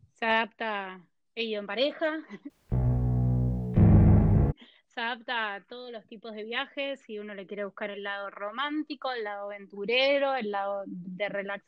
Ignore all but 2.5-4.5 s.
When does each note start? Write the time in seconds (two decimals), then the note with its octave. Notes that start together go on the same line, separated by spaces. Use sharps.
2.72 B1
3.76 G1 D#2 G#2 E3
4.35 C#2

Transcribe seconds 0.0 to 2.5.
se adapta, he ido en pareja,